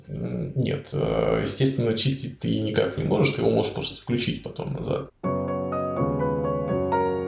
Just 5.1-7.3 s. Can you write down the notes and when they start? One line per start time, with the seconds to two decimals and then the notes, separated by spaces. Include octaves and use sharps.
5.23 F#2 C#3 F#3 B3 C#5 C#6
5.48 C#5 C#6
5.72 D#5 D#6
5.95 D#2 C#3 F3 G#3 B3 C#5 C#6
6.19 B4 B5
6.44 C#5 C#6
6.68 F#2 C#3 F#3 C#5 C#6
6.92 A#4 A#5